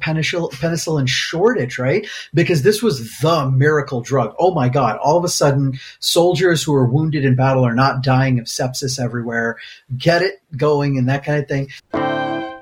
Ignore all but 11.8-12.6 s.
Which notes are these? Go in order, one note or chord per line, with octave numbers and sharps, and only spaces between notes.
A2 D3 C4 E4 C5 G5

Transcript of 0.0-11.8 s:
penicillin, penicillin shortage, right? Because this was the miracle drug. Oh my God! All of a sudden, soldiers who are wounded in battle are not dying of sepsis everywhere. Get it going and that kind of thing.